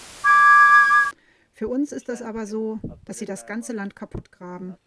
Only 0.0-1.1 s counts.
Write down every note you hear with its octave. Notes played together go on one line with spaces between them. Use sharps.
D6 G#6